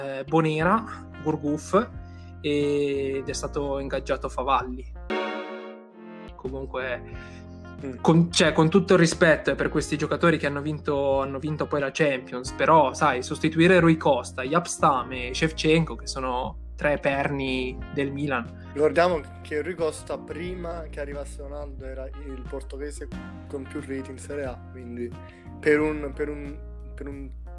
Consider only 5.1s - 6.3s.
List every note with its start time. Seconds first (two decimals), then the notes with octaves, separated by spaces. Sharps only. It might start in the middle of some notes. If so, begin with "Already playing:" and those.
Already playing: A3 D#4 F#4 A#4 C#5
5.92 F3 A3 D#4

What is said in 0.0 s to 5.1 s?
eh, Bonera, Gurguf ed è stato ingaggiato Favalli.